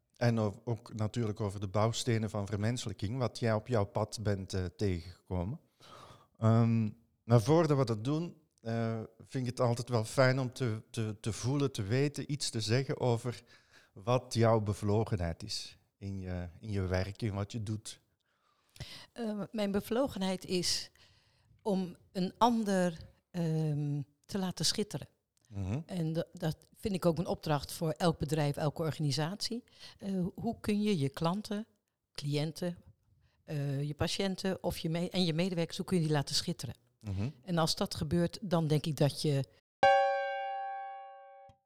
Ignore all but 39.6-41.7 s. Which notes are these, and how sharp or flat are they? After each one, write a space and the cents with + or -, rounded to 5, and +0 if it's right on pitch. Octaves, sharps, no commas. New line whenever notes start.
C#5 +0 G5 +0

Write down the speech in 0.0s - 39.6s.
En ook natuurlijk over de bouwstenen van vermenselijking, wat jij op jouw pad bent uh, tegengekomen. Um, maar voordat we dat doen, vind ik het altijd wel fijn om te, te, te voelen, te weten, iets te zeggen over wat jouw bevlogenheid is in je, in je werk, in wat je doet. Uh, mijn bevlogenheid is om een ander um, te laten schitteren. Mm -hmm. En dat, dat vind ik ook een opdracht voor elk bedrijf, elke organisatie. Uh, hoe kun je je klanten, cliënten, uh, je patiënten of je en je medewerkers, hoe kun je die laten schitteren? Mm -hmm. En als dat gebeurt, dan denk ik dat je